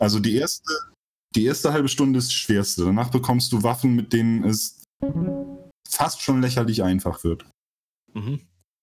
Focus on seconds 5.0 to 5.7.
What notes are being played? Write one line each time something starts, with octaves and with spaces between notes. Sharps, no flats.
C#4
D3
E3
F#3
C#4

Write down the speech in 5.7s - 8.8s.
fast schon lächerlich einfach wird. Mhm.